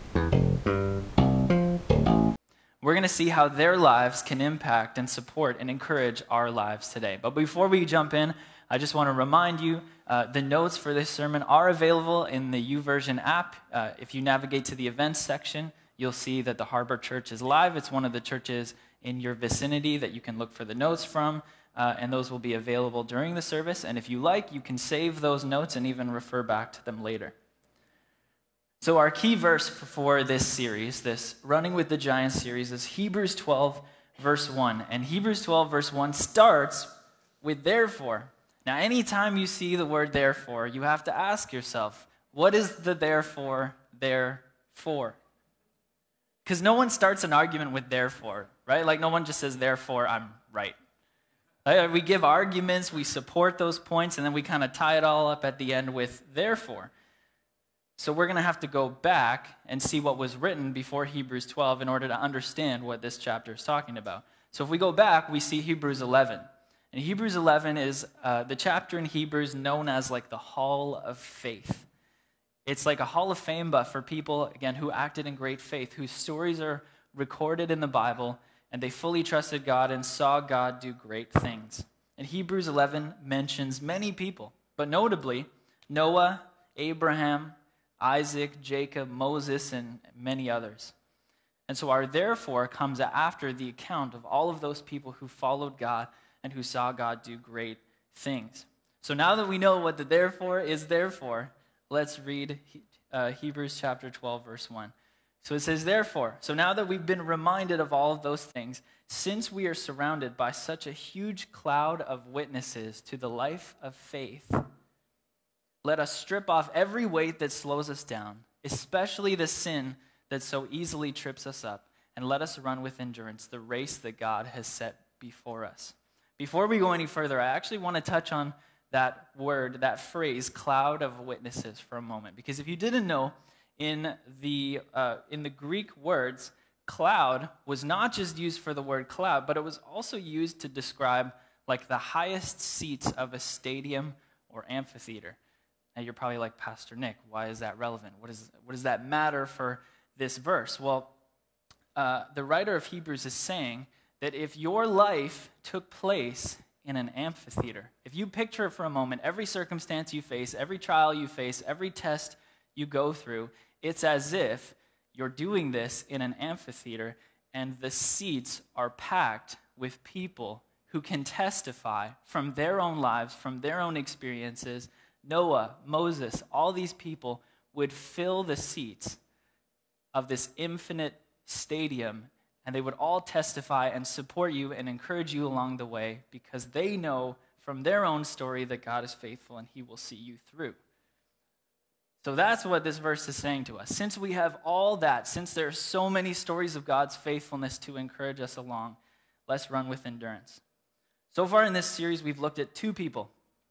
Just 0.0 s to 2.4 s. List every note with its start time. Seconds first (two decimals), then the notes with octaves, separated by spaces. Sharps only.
0.15 E2
0.32 F1
0.66 G2
1.18 C2
1.50 F3
1.89 D1
2.06 A1